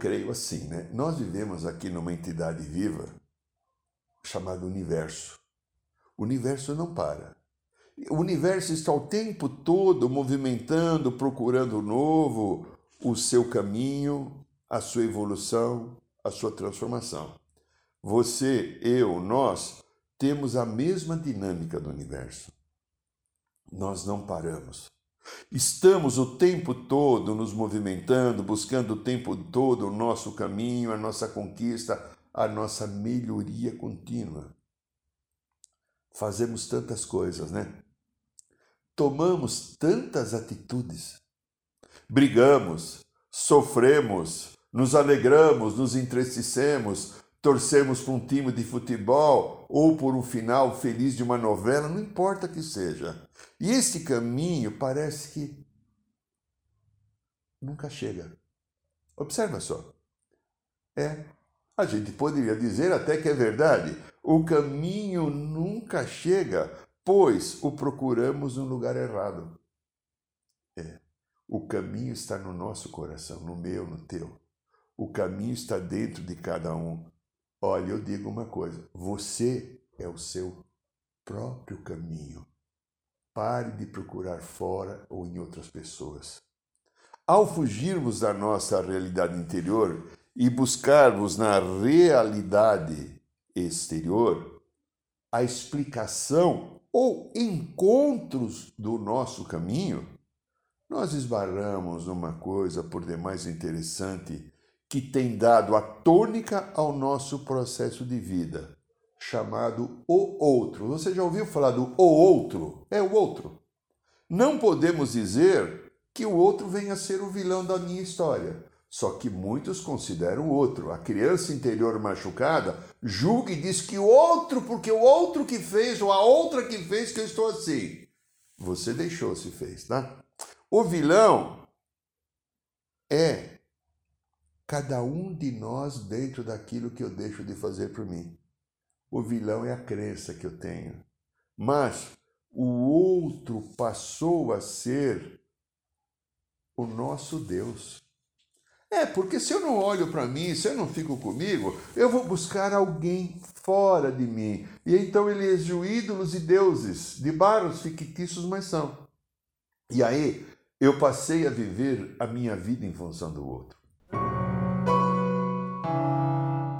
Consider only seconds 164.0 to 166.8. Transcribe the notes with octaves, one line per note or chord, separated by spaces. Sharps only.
D#1 C3 F#3 C#6
B4 B5 C#6
C#3 E3 D4